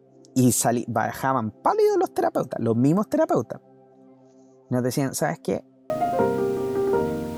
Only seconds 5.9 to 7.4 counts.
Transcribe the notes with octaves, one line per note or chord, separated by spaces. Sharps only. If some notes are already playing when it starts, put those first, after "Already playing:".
Already playing: C3 D#3 A#3 D#5 F5
F5
C5
C3 G3 A#3 A#4
G4
G4
G4
G4
F2 D#3 A#3 A#4